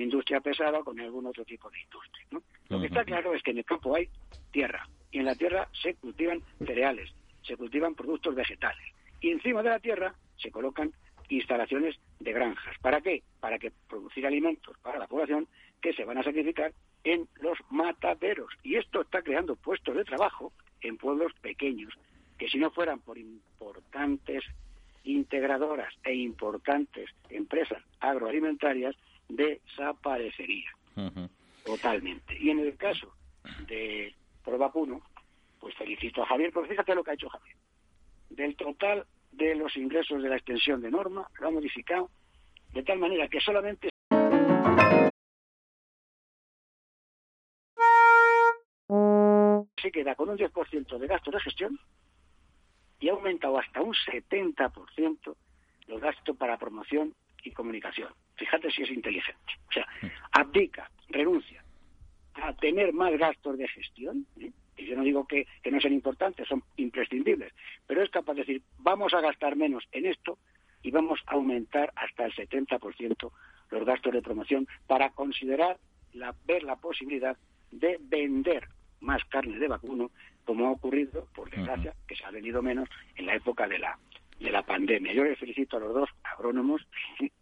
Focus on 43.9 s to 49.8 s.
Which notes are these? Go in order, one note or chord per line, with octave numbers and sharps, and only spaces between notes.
A3 C#4 D#4
E3 C#4 D4
F#3 A3 C#4
F#2 F3 A3 C#6
A1 G#2 C5 E6 A6 D#7
E3 F#3 G#3 A#3 C4 C#4
A#4
G#3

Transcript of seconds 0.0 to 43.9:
industria pesada o con algún otro tipo de industria. Lo que está claro es que en el campo hay tierra y en la tierra se cultivan cereales, se cultivan productos vegetales y encima de la tierra se colocan instalaciones de granjas. ¿Para qué? Para que producir alimentos para la población que se van a sacrificar en los mataderos. Y esto está creando puestos de trabajo en pueblos pequeños, que si no fueran por importantes integradoras e importantes empresas agroalimentarias desaparecería totalmente. Y en el caso de Provacuno, pues felicito a Javier, porque fíjate lo que ha hecho Javier. Del total de los ingresos de la extensión de norma, lo ha modificado de tal manera que solamente